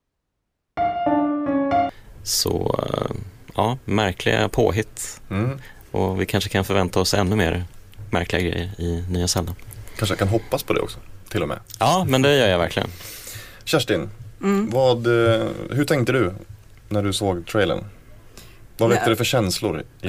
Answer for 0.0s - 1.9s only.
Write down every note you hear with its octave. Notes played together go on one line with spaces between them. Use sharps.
F5
D4
C#4
F5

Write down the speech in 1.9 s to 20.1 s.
Så uh, ja, märkliga påhitt. Mm. Och vi kanske kan förvänta oss ännu mer märkliga grejer i nya Zelda. Kanske jag kan hoppas på det också, till och med. Ja, men det gör jag verkligen. Kerstin, Mm. vad, eh, hur tänkte du när du såg trailern? Vad väckte det för känslor i dig?